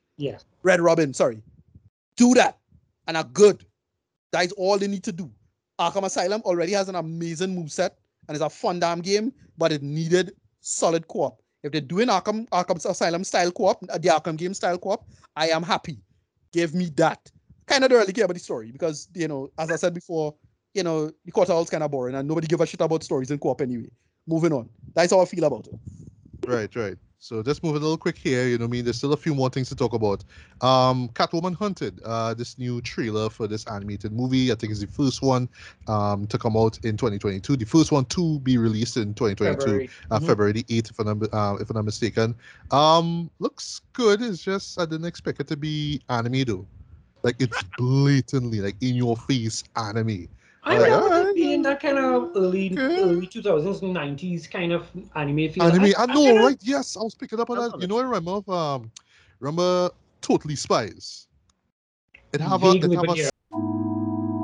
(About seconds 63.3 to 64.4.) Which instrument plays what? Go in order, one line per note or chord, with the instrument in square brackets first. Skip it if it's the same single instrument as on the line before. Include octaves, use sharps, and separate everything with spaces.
[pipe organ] G#2 A3 B3 D#4 E4